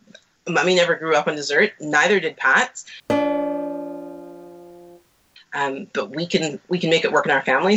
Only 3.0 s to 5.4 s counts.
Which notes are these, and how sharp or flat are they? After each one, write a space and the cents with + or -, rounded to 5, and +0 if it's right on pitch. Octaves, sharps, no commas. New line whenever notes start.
F3 -5 D4 -45 D5 +30